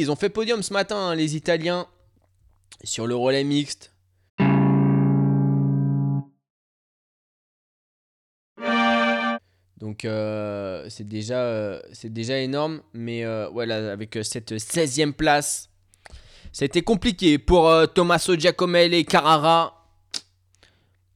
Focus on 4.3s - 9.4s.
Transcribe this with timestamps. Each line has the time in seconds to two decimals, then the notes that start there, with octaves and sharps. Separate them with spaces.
4.40 C#3 G3
8.63 A#3 D5 G5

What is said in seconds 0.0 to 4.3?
Ils ont fait podium ce matin, hein, les Italiens, sur le relais mixte.